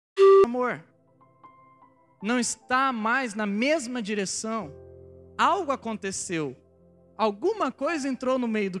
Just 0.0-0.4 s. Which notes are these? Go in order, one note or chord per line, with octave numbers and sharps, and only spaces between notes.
G4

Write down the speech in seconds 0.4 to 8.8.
amor. Não está mais na mesma direção. Algo aconteceu. Alguma coisa entrou no meio do